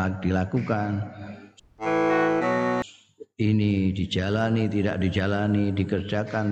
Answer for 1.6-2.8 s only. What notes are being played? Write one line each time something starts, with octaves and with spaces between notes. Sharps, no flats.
A2 E3
F#4
B2 F#3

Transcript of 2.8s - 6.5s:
Ini dijalani, tidak dijalani, dikerjakan,